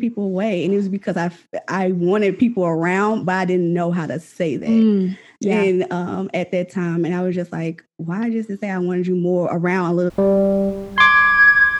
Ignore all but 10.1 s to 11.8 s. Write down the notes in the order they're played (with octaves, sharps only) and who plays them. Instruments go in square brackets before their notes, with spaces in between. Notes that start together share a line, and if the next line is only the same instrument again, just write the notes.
[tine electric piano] G3
[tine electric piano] C6 D6 [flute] G#6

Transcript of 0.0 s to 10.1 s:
people away? And it was because I I wanted people around, but I didn't know how to say that. Mm. Yeah. And um, at that time, and I was just like, why just to say I wanted you more around a little